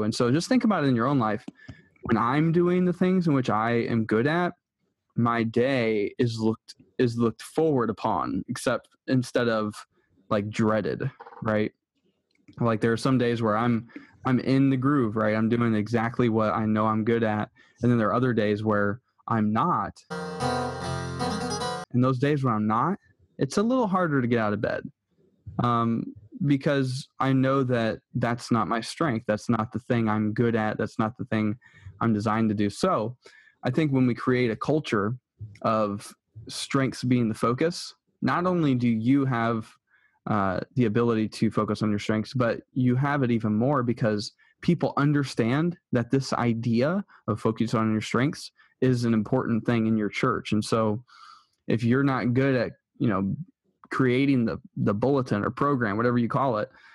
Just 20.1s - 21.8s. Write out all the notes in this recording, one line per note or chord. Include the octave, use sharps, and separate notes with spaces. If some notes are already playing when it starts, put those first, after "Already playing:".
Already playing: F2 D#3
F2 C3 D#3 B3
F2 C3 F3
F2 D#3 B3
G#3
B3
G#4
D3 F3 B4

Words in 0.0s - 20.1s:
And so, just think about it in your own life. When I'm doing the things in which I am good at, my day is looked is looked forward upon except instead of like dreaded right? Like there are some days where i'm i'm in the groove right? I'm doing exactly what i know i'm good at. And then there are other days where i'm not.